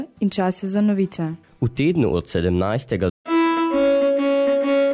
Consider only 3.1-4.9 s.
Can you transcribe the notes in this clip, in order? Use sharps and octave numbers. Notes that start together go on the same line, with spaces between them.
E4
C#4
C#4
C#4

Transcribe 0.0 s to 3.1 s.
in čas je za novice. V tednu od 17.